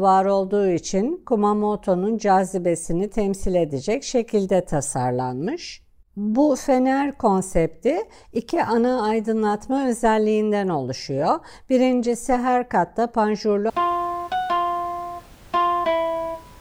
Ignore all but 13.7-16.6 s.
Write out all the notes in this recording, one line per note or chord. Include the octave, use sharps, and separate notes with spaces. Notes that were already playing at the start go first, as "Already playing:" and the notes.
F4
F#5
F4
F4
E4